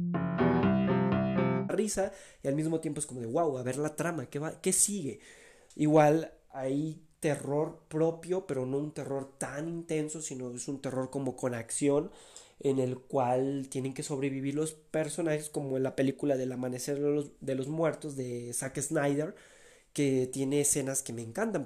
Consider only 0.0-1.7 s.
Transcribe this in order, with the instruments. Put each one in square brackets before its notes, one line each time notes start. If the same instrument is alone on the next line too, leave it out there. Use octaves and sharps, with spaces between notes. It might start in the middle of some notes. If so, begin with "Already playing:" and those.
Already playing: [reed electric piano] F3
[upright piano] F#1
E2 B2 G3 B3
[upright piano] C2 [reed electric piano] G3
[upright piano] C3 F3
C2
C3 F3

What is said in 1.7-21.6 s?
risa y al mismo tiempo es como de, wow, a ver la trama, ¿qué, va, qué sigue? Igual hay terror propio, pero no un terror tan intenso, sino es un terror como con acción en el cual tienen que sobrevivir los personajes como en la película del amanecer de los, muertos de Zack Snyder que tiene escenas que me encantan.